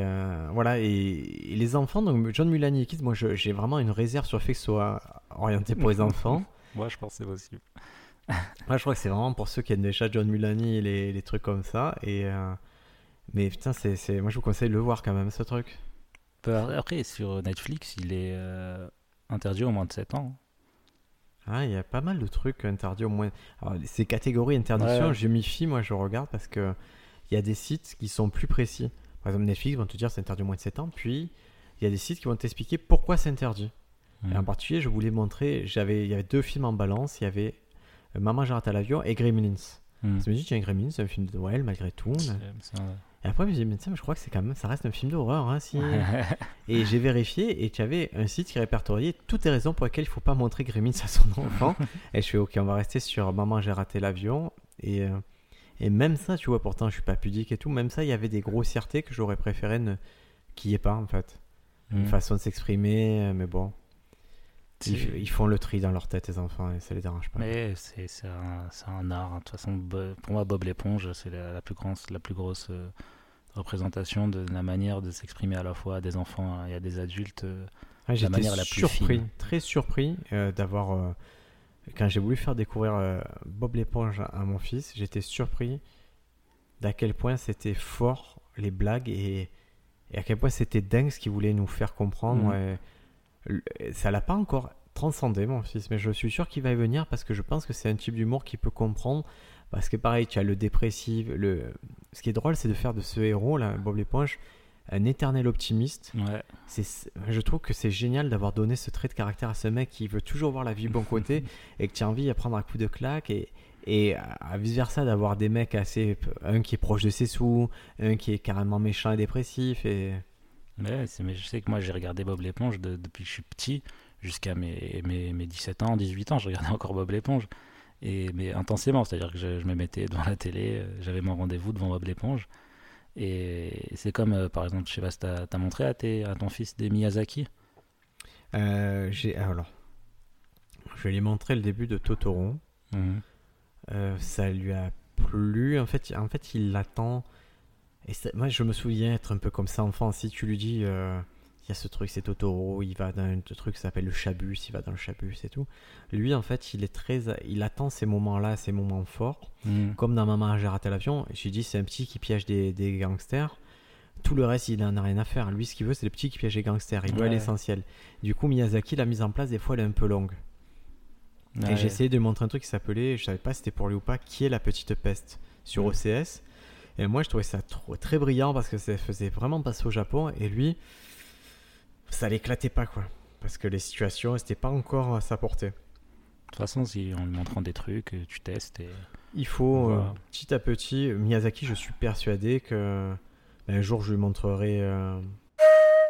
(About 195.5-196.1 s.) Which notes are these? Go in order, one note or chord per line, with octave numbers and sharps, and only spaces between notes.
D#5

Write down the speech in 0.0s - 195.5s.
euh, voilà, et, et les enfants, donc John Mulaney et Kids, moi j'ai vraiment une réserve sur le fait que ce soit orienté pour les enfants. Moi, je pense que c'est possible. Moi, je crois que c'est vraiment pour ceux qui aiment déjà John Mulaney et les, les trucs comme ça. Et, euh, mais putain, c'est, moi je vous conseille de le voir quand même, ce truc. Après, sur Netflix, il est euh, interdit au moins de 7 ans. Ah, il y a pas mal de trucs interdits au moins. Alors, ces catégories interdiction, Ouais. je m'y fie, moi je regarde parce que il y a des sites qui sont plus précis. Par exemple, Netflix vont te dire c'est interdit au moins de 7 ans, puis il y a des sites qui vont t'expliquer pourquoi c'est interdit. Et en Mhm. particulier, je voulais montrer, j'avais, il y avait deux films en balance, il y avait euh, Maman j'ai raté l'avion et Gremlins. Mhm. Je me dis, tiens, Gremlins, c'est un film de Noël malgré tout. Et après, je me dis, mais tiens, je crois que c'est quand même, ça reste un film d'horreur. Hein, si... et j'ai vérifié et tu avais un site qui répertoriait toutes les raisons pour lesquelles il faut pas montrer Gremlins à son enfant. et je fais, ok, on va rester sur Maman j'ai raté l'avion. Et, euh, et même ça, tu vois, pourtant je suis pas pudique et tout, même ça, il y avait des grossièretés que j'aurais préféré ne... qu'il n'y ait pas en fait. Une Mhm. façon de s'exprimer, euh, mais bon. Ils, font le tri dans leur tête, les enfants, et ça les dérange pas. Mais c'est un, art. hein. De toute façon, pour moi, Bob l'éponge, c'est la, la plus grande, la plus grosse euh, représentation de la manière de s'exprimer à la fois à des enfants et à des adultes. euh. Ouais, J'étais surpris, fine. très surpris euh, d'avoir. quand j'ai voulu faire découvrir Bob l'éponge à mon fils, j'étais surpris d'à quel point c'était fort les blagues et, et à quel point c'était dingue ce qu'il voulait nous faire comprendre. Ouais. Ça l'a pas encore transcendé, mon fils, mais je suis sûr qu'il va y venir parce que je pense que c'est un type d'humour qu'il peut comprendre. Parce que pareil, tu as le dépressif. Le... Ce qui est drôle, c'est de faire de ce héros, là, Bob l'éponge, un éternel optimiste. Ouais. C'est, je trouve que c'est génial d'avoir donné ce trait de caractère à ce mec qui veut toujours voir la vie bon côté et que tu as envie de prendre un coup de claque et, et à vice versa d'avoir des mecs assez un qui est proche de ses sous un qui est carrément méchant et dépressif et Ouais, mais je sais que moi j'ai regardé Bob l'éponge de- depuis que je suis petit. jusqu'à mes, mes, mes 17 ans, 18 ans, je regardais encore Bob l'éponge. Et, mais intensément, c'est-à-dire que je, je me mettais devant la télé, euh, j'avais mon rendez-vous devant Bob l'éponge. Et c'est comme, euh, par exemple, je sais pas si t'as as montré à, tes, à ton fils des Miyazaki. Euh, j'ai alors, je lui montrer le début de Totoro. Mhm. Euh, ça lui a plu. En fait, en fait, il l'attend. Et moi, je me souviens être un peu comme ça, enfant. Si tu lui dis, euh, il y a ce truc, c'est Totoro, il va dans un truc qui s'appelle le Chabus, il va dans le Chabus et tout. Lui, en fait, il est très, il attend ces moments-là, ces moments forts. Mhm. Comme dans Maman, j'ai raté l'avion. J'ai dit, c'est un petit qui piège des, des gangsters. Tout le reste, il en a rien à faire. Lui, ce qu'il veut, c'est le petit qui piège les gangsters. Il veut Ouais. l'essentiel. Du coup, Miyazaki, la mise en place, des fois, elle est un peu longue. Ouais. Et j'ai essayé de lui montrer un truc qui s'appelait, je savais pas si c'était pour lui ou pas, qui est la petite peste sur Mm. OCS. Et moi, je trouvais ça trop, très brillant parce que ça faisait vraiment passer au Japon. Et lui, ça l'éclatait pas, quoi. Parce que les situations, c'était pas encore à sa portée. De toute façon, si en lui montrant des trucs, euh, tu testes. Et... Il faut, euh, petit à petit, Miyazaki, je suis persuadé que ben, un jour, je lui montrerai, euh,